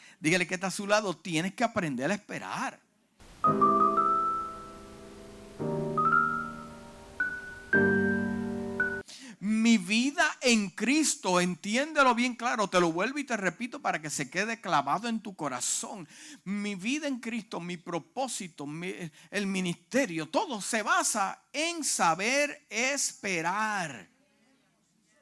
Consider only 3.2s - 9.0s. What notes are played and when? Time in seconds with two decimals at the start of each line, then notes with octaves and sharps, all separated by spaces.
3.44 C3 E3 G#3 C4 E4 D#6
3.61 D6
3.80 D#6
3.97 E6
5.59 C3 D#3 F#3 A#3 D4
5.98 D#6
6.05 E6
6.12 F6
7.20 F#6
7.73 G2 D3 G3 A#3 G6
8.80 F#6